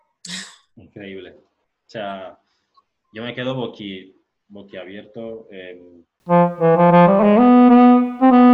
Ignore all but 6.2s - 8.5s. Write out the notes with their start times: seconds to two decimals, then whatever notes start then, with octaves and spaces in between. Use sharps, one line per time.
6.29 F3
6.61 E3
6.76 F3
6.92 F3
7.08 G3
7.20 A3
7.24 G#3
7.39 B3
7.70 B3
8.22 C4
8.32 B3